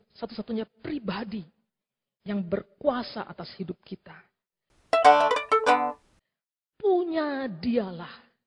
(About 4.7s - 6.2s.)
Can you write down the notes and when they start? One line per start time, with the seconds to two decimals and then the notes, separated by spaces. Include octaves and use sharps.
4.93 E5
5.04 D3 A3 D4 F#5
5.20 E5
5.31 B4
5.36 D5
5.52 A4
5.66 D3 B3 D4 B4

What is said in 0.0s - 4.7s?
satu-satunya pribadi yang berkuasa atas hidup kita.